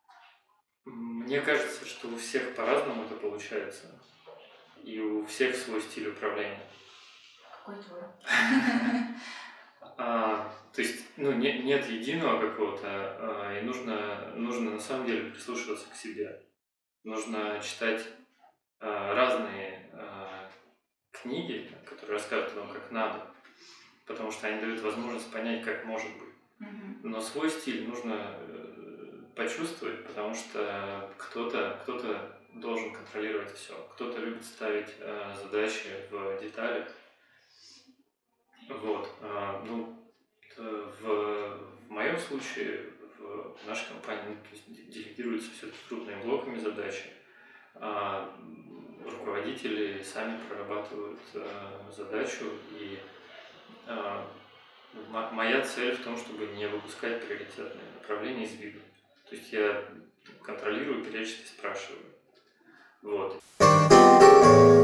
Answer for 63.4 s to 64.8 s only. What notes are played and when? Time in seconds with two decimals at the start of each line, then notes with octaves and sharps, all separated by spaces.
63.61 G2 D#3 D4 C5 C#6
63.90 G3 B3 C4 D#4 F4 G4
64.20 C#2 G4 A4 A#4 C#6
64.42 E2 A2 C#5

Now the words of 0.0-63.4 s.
Мне кажется, что у всех по-разному это получается. И у всех свой стиль управления. Какой твой? А, то есть, ну, нет, нет единого какого-то, а, и нужно, нужно на самом деле прислушиваться к себе. Нужно читать а, разные а, книги, которые рассказывают вам, как надо, потому что они дают возможность понять, как может быть. Но свой стиль нужно почувствовать, потому что кто-то кто, -то, должен контролировать все. Кто-то любит ставить э, задачи в деталях. Вот. А, ну, в, в моем случае, в нашей компании, ну, делегируются все-таки крупными блоками задачи. А, руководители сами прорабатывают э, задачу, и э, моя цель в том, чтобы не выпускать приоритетные направления из виду. То есть я контролирую, периодически спрашиваю. Вот.